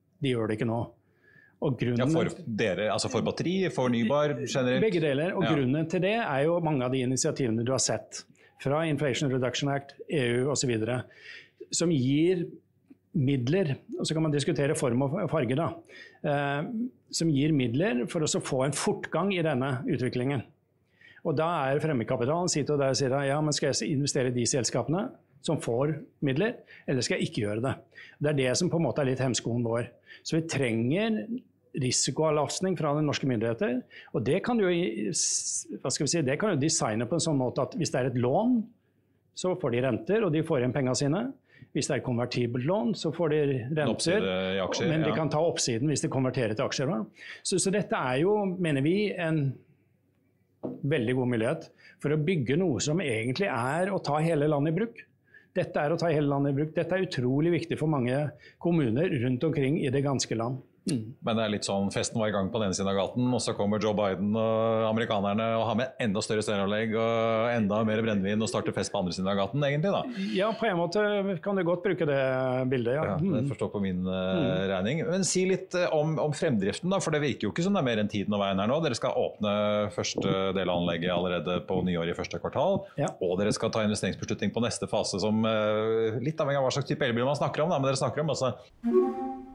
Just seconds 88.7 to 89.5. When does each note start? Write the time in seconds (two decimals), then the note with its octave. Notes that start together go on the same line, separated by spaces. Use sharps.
88.83 A#3
88.92 F#4
89.01 C4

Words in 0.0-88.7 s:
De gjør det ikke nå. ja, for dere, altså for batteri, fornybar generelt? Begge deler. Og ja. grunnen til det er jo mange av de initiativene du har sett fra Inflation Reduction Act, EU osv. som gir midler, og så kan man diskutere form og farge, da, eh, som gir midler for å få en fortgang i denne utviklingen. Og Da er fremmedkapitalen sitter der og sier ja, men skal jeg investere i de selskapene som får midler, eller skal jeg ikke gjøre det? Det er det som på en måte er litt hemskoen vår. Så vi trenger risikoavlastning fra norske myndigheter. Og det kan, jo, si, det kan jo designe på en sånn måte at hvis det er et lån, så får de renter, og de får igjen pengene sine. Hvis det er konvertibelt lån, så får de renter, aksjer, men de kan ta oppsiden hvis de konverterer til aksjer. Så, så, dette er jo, mener vi, en veldig god mulighet for å bygge noe som egentlig er å ta hele landet i bruk. Dette er å ta hele landet i bruk. Dette er utrolig viktig for mange kommuner rundt omkring i det ganske land. Mm. Men det er litt sånn festen var i gang på den siden av gaten, og så kommer Joe Biden og amerikanerne og har med enda større stereoanlegg og enda mer brennevin og starter fest på andre siden av gaten, egentlig. da. Ja, på en måte kan du godt bruke det bildet, ja. ja det mm. forstår på min uh, regning. Men si litt uh, om, om, fremdriften, da, for det virker jo ikke som det er mer enn tiden og veien her nå. Dere skal åpne første del av anlegget allerede på nyår i første kvartal, ja. og dere skal ta investeringsbeslutning på neste fase som uh, litt avhengig av hva slags type elbil man snakker om, da, men dere snakker om altså,